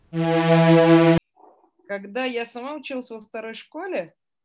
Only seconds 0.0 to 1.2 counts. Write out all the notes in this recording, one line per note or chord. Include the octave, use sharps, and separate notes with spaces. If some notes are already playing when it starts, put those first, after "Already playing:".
E3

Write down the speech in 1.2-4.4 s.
Когда я сама училась во второй школе,